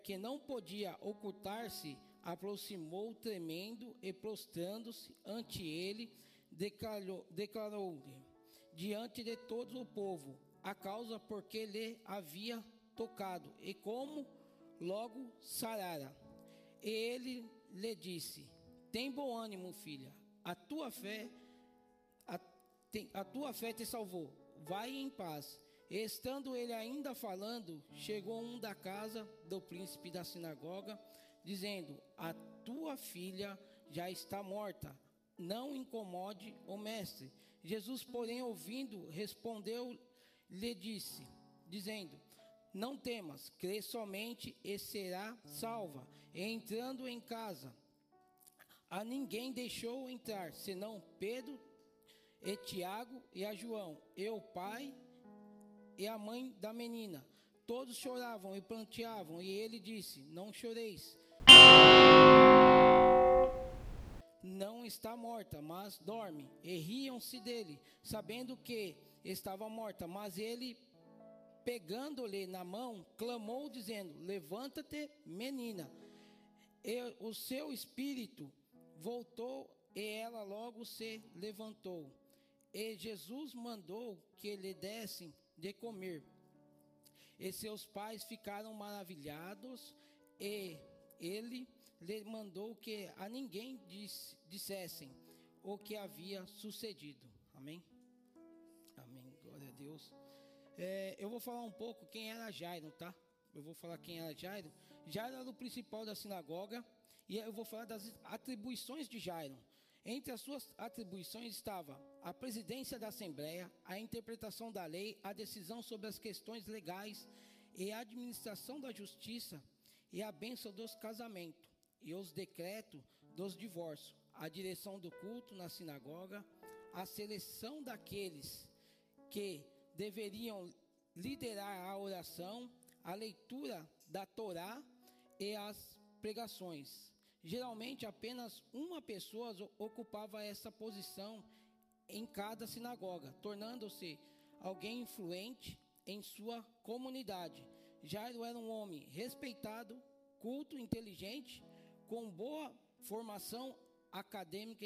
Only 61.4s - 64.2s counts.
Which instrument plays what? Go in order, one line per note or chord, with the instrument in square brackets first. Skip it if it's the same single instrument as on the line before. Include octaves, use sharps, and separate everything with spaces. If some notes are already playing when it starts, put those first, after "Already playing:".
[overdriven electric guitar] C4 F#4 [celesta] F7 G7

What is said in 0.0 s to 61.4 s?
que não podia ocultar-se, aproximou tremendo e prostrando-se ante ele, declarou-lhe declarou diante de todo o povo a causa porque lhe havia tocado e como logo sarara. E ele lhe disse: Tem bom ânimo, filha. A tua fé a, tem, a tua fé te salvou. Vai em paz. Estando ele ainda falando, chegou um da casa do príncipe da sinagoga, dizendo: A tua filha já está morta. Não incomode o mestre. Jesus, porém, ouvindo, respondeu, lhe disse, dizendo: Não temas, crê somente e será salva. Entrando em casa, a ninguém deixou entrar, senão Pedro e Tiago e a João, e o pai e a mãe da menina. Todos choravam e planteavam, e ele disse: Não choreis,